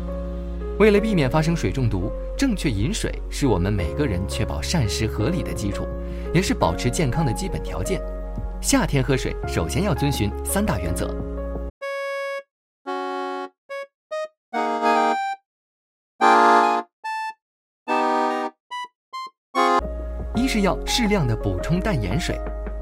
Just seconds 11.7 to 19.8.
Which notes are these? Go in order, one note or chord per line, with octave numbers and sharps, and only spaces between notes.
C#5
C#4 F#4
C#5
D#5
A#3 D#4 G#4 F#5
G#5
G5
A#3 D4 F4 G#4 G5
G#5
A5
B3 D#4 G4 A5
A#5
B5
C6
C4 F4 G#4 C#6